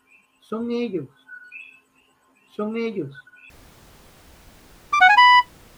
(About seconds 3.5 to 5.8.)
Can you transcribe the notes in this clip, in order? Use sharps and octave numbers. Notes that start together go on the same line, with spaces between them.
D6
F#5
G#5
B5